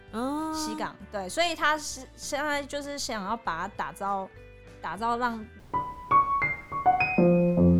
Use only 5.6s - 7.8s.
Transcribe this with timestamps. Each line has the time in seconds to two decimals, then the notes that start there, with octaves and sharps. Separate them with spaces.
5.74 B5
6.11 C#6
6.42 C7
6.72 C#6
6.86 F#5
7.00 D#7
7.18 F3
7.57 F2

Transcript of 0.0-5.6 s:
哦，西港，对，所以他是现在就是想要把它打造，打造让